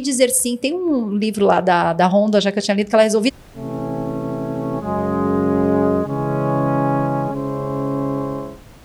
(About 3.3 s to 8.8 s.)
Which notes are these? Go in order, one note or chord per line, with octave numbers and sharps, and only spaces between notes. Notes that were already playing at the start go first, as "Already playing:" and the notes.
C3 E3 A3 C#4
F#2 C#3 G#3
C#3 E3 G#3 C#4
C#3 G#3 C#4 E4 C5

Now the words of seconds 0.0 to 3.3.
dizer sim. Tem um livro lá da, da Honda, já que eu tinha lido, que ela resolvi